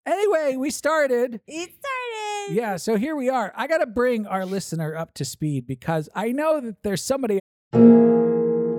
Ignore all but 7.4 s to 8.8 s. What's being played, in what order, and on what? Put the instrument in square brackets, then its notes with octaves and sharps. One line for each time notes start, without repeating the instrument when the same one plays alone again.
[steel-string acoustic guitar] E3 F3 A#3 G#4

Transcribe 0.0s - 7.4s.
Anyway, we started. It started. Yeah, so here we are. I got to bring our listener up to speed because I know that there's somebody